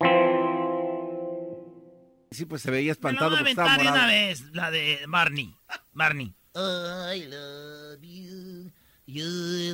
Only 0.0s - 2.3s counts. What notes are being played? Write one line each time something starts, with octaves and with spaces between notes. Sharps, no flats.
E3 F3 C4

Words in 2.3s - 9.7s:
sí, pues se veía Me la espantado voy a porque estaba aventar de morado. una vez, la de Barney. Barney. I love you, you